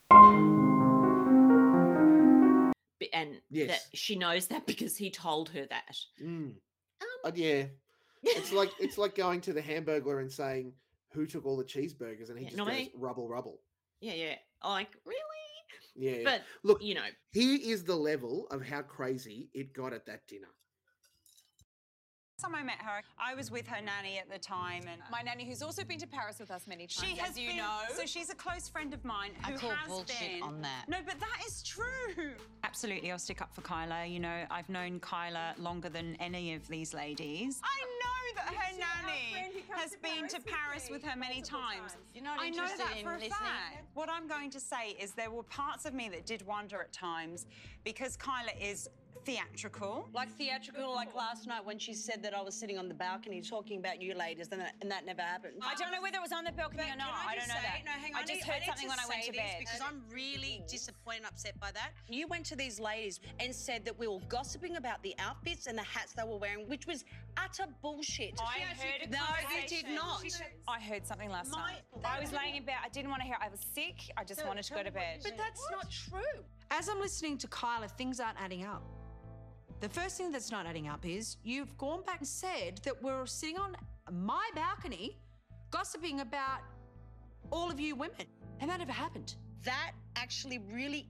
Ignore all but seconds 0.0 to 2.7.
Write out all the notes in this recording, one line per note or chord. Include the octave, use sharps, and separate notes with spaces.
G#3 C6
D#3
C3
C3
F#4
C4
A#4
F3
D#4
C4
F#4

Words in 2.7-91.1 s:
and Yes. that she knows that because he told her that. Mm. Um, yeah, it's like it's like going to the hamburger and saying who took all the cheeseburgers, and he Yeah, just goes rubble rubble. Yeah, yeah. Like really? Yeah, But look, you know, here is the level of how crazy it got at that dinner. Time I met her, I was with her nanny at the time, and My nanny, who's also been to Paris with us many times, she has as you been, know. So she's a close friend of mine I who call has bullshit been. on that. No, but that is true. Absolutely, I'll stick up for Kyla. You know, I've known Kyla longer than any of these ladies. I know that her see our friend nanny has to been Paris to Paris me with her many times. times. You're not I know interested that in for a listening? fact. What I'm going to say is there were parts of me that did wonder at times because Kyla is theatrical. Like theatrical, like last night when she said that I was sitting on the balcony talking about you ladies, and that, and that never happened. I don't know whether it was on the balcony or not. can I, don't know that. No, hang on. I on. just need- heard need something when I went to bed. because I'm really disappointed and upset by that. You went to these ladies and said that we were gossiping about the outfits and the hats they were wearing, which was utter bullshit. I heard a No, you did not. I heard something last night. I was laying in bed. I didn't want to hear. it. I was sick. I just wanted to go to bed. But that's not true. As I'm listening to Kyla, things aren't adding up. The first thing that's not adding up is you've gone back and said that we're sitting on my balcony gossiping about all of you women. And that never happened. That actually really